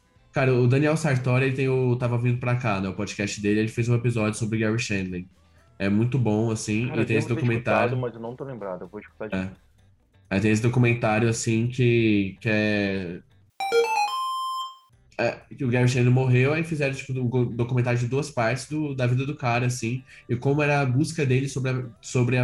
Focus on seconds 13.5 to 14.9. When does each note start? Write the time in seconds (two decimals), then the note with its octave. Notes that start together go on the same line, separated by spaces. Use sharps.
13.60 G5
13.72 A#4
13.84 A5
13.96 G#5
14.08 C6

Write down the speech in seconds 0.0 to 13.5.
Cara, o Daniel Sartori, ele tem o Tava Vindo Pra Cá, né? O podcast dele, ele fez um episódio sobre Gary Shandling. É muito bom, assim, Cara, e tem esse documentário. escutado, mas eu não tô lembrado. Eu vou escutar de É. Aí tem esse documentário, assim, que, que é,